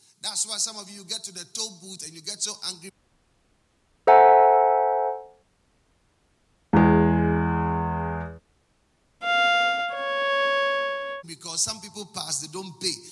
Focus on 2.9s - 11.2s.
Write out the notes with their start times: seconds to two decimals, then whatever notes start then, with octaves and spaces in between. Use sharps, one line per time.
4.07 A4 C5 E5 F#5 G#5 A#5
6.73 E2 G#3
9.24 F5
9.95 C#5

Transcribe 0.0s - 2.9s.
That's why some of you get to the toll booth and you get so angry